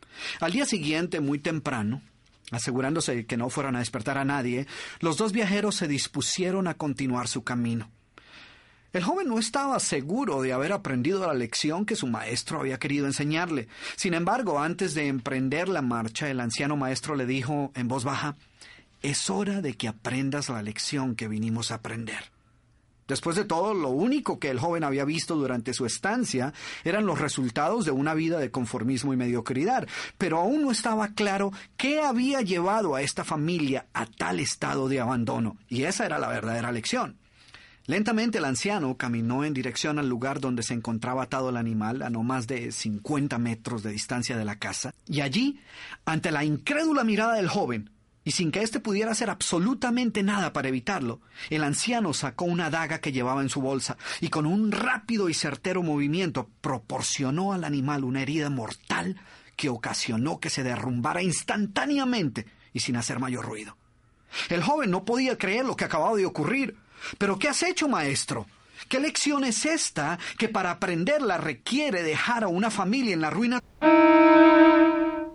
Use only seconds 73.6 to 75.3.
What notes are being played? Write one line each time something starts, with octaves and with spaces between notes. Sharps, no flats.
D#4 E4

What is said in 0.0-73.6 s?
Al día siguiente, muy temprano, asegurándose que no fueran a despertar a nadie, los dos viajeros se dispusieron a continuar su camino. El joven no estaba seguro de haber aprendido la lección que su maestro había querido enseñarle. Sin embargo, antes de emprender la marcha, el anciano maestro le dijo en voz baja, Es hora de que aprendas la lección que vinimos a aprender. Después de todo, lo único que el joven había visto durante su estancia eran los resultados de una vida de conformismo y mediocridad, pero aún no estaba claro qué había llevado a esta familia a tal estado de abandono, y esa era la verdadera lección. Lentamente el anciano caminó en dirección al lugar donde se encontraba atado el animal a no más de 50 metros de distancia de la casa, y allí, ante la incrédula mirada del joven, y sin que éste pudiera hacer absolutamente nada para evitarlo, el anciano sacó una daga que llevaba en su bolsa y con un rápido y certero movimiento proporcionó al animal una herida mortal que ocasionó que se derrumbara instantáneamente y sin hacer mayor ruido. El joven no podía creer lo que acababa de ocurrir. ¿Pero qué has hecho, maestro? ¿Qué lección es esta que para aprenderla requiere dejar a una familia en la ruina